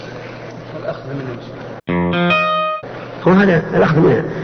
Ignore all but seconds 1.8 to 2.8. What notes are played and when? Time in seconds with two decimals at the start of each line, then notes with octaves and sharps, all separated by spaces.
1.89 F2
2.13 F3
2.30 D#5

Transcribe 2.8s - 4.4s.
هو هذا الأخذ منها.